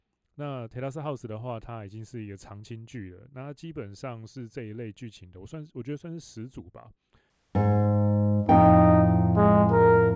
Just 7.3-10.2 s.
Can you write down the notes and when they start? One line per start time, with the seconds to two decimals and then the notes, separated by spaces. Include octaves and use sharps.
7.55 G#2
8.49 F2 A2 D#4 G5
9.36 G#3
9.71 A#4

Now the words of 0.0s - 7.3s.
那 Terrace House 的话，它已经是一个长青剧了。那它基本上是这一类剧情的，我算我觉得算是始祖吧。